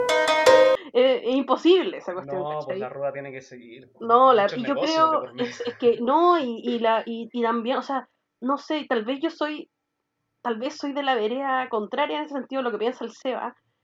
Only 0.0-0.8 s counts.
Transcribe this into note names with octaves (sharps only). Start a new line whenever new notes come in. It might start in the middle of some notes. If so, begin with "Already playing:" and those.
Already playing: B4
D#4
D#4
D#4 C5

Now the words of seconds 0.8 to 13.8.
eh, es imposible esa cuestión, No, pues ¿cachai? la rueda tiene que seguir. pues. No, la, y yo creo, es, es que no, y, y, la, y, y también, o sea, no sé, tal vez yo soy, tal vez soy de la vereda contraria en ese sentido a lo que piensa el SEBA,